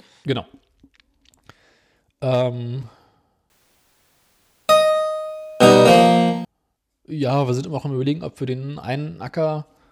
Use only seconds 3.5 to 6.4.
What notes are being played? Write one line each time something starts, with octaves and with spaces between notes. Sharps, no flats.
D#5
B2 G3 D#4
F3 A#3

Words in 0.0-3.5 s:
Genau. Ähm,